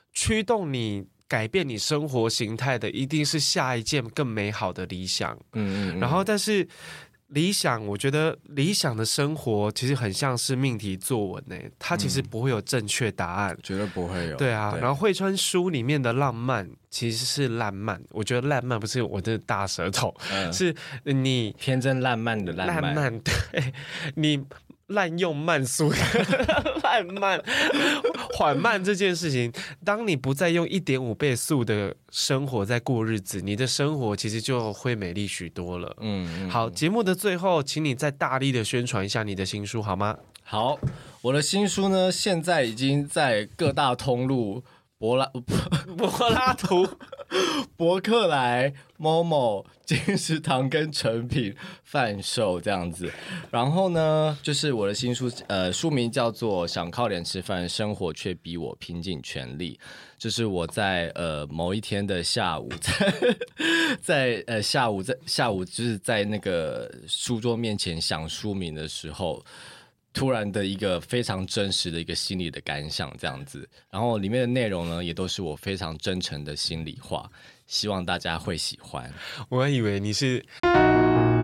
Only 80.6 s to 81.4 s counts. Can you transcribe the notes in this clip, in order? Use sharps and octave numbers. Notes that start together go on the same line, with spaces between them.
F4
A#1 D#4 F#4
A#2
A#2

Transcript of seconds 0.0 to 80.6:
驱动你改变你生活形态的，一定是下一件更美好的理想。嗯，嗯嗯，然后但是。理想，我觉得理想的生活其实很像是命题作文呢，它其实不会有正确答案，绝对不会有。对啊，对，然后惠川书里面的浪漫其实是烂漫，我觉得烂漫不是我的大舌头，嗯、是你天真烂漫的烂漫，烂漫， 对，你。滥用慢速，慢慢缓慢这件事情，当你不再用一点五倍速的生活在过日子，你的生活其实就会美丽许多了。嗯，好，节目的最后，请你再大力的宣传一下你的新书好吗？好，我的新书呢，现在已经在各大通路。柏拉柏拉图、博客来、Momo、金石堂跟成品贩售这样子，然后呢，就是我的新书，呃，书名叫做《想靠脸吃饭，生活却逼我拼尽全力》，就是我在呃某一天的下午，在在呃下午在下午就是在那个书桌面前想书名的时候。突然的一个非常真实的一个心理的感想，这样子，然后里面的内容呢，也都是我非常真诚的心里话，希望大家会喜欢。我还以为你是